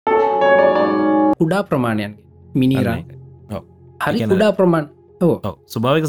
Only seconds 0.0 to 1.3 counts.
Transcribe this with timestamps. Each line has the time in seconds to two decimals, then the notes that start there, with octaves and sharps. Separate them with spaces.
0.07 C#4 A4
0.30 F#3
0.41 C#5
0.53 G#2
0.58 D5
0.75 G#2 D5
0.98 C#4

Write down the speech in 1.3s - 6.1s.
කුඩා ප්‍රමාණයන්ගේ මිනිරයි හරි කුඩා ප්‍රමාණ. ස්භාවික